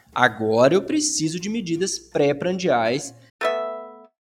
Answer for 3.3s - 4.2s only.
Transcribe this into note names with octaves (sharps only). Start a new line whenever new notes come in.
A3 B3 E5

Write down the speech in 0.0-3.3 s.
Agora eu preciso de medidas pré-prandiais